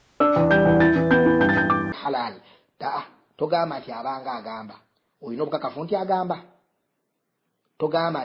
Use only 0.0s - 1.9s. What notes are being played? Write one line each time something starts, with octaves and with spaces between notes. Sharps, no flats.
D4 E6
E2
G3 G6
E2
E4 A6
E3
B3 G6
E3
G2 G6
A6
G2 G6
D6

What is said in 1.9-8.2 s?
halal. Taa togamba nti abanga agamba. Olina obukakafu nti agamba? Togamba